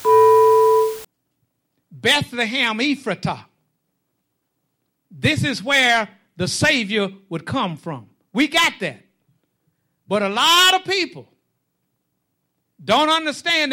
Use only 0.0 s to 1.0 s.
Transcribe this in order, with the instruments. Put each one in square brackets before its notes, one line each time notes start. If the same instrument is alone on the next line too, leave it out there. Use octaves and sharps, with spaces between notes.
[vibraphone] A4 B5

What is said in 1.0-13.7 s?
Bethlehem Ephratah. This is where the Savior would come from. We got that. But a lot of people don't understand